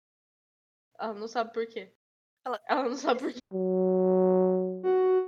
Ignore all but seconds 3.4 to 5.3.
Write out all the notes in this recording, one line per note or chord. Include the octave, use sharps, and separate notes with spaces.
F#3
F#4